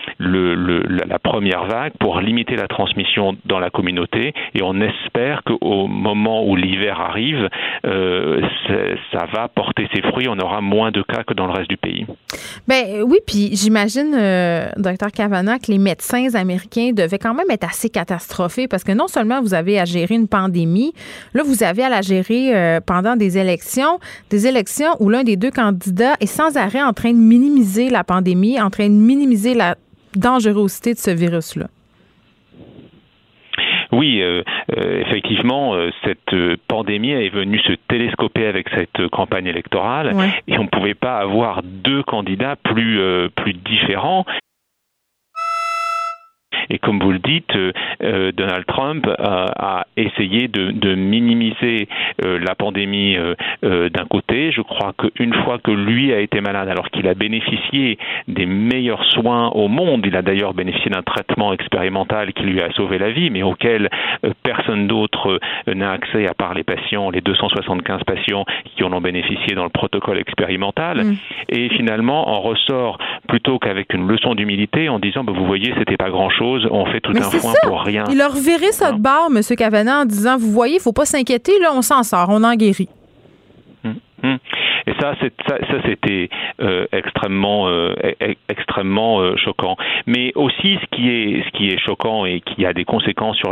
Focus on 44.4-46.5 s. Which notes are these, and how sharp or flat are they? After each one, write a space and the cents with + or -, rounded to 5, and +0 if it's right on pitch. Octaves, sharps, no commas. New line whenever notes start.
E5 +45 E6 +0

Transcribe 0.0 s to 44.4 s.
la première vague pour limiter la transmission dans la communauté et on espère qu'au moment où l'hiver arrive, euh, ça va porter ses fruits. On aura moins de cas que dans le reste du pays. Ben oui, puis j'imagine, euh, docteur Cavana, que les médecins américains devaient quand même être assez catastrophés parce que non seulement vous avez à gérer une pandémie, là, vous avez à la gérer euh, pendant des élections, des élections où l'un des deux candidats est sans arrêt en train de minimiser la pandémie, en train de minimiser la dangerosité de ce virus-là. Oui, euh, euh, effectivement, euh, cette pandémie est venue se télescoper avec cette campagne électorale et on ne pouvait pas avoir deux candidats plus plus différents.